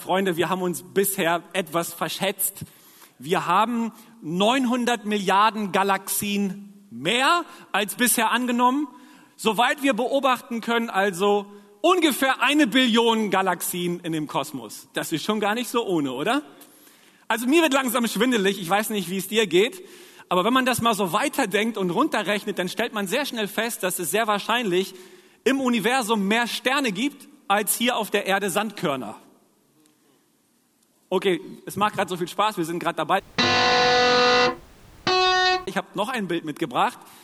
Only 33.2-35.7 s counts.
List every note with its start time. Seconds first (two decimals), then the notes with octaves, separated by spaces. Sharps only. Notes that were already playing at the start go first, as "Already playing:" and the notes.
33.39 B3 F4
35.07 F#4